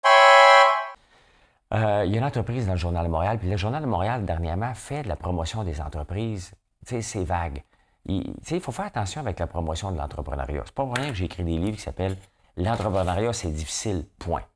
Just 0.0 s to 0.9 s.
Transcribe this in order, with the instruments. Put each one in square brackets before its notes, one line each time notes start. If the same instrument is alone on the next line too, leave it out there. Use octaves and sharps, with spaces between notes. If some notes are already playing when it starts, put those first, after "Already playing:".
[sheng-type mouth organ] C#5 E5 G5 G#5 B5 C6